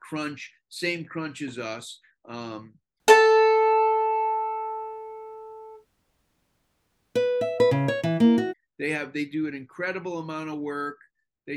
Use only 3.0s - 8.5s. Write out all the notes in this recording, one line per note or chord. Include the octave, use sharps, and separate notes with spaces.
A4 A5
B4
E5
B4
C#3
C#5
E3
A#3
F#4